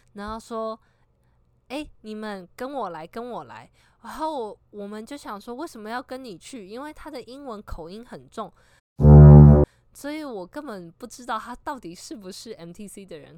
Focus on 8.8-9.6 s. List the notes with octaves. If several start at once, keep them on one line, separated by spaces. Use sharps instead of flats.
D2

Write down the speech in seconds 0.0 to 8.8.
然后说：“哎，你们跟我来，跟我来。”然后我们就想说，为什么要跟你去？因为他的英文口音很重，